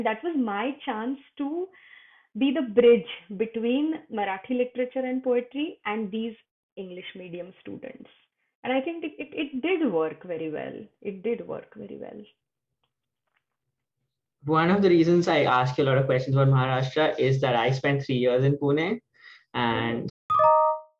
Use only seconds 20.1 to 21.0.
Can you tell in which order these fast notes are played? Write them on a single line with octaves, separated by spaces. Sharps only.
D#6 D6 D#5 A#5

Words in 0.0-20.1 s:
that was my chance to be the bridge between Marathi literature and poetry and these English medium students and I think it, it, it did work very well. It did work very well. One of the reasons I ask you a lot of questions about Maharashtra is that I spent three years in Pune, and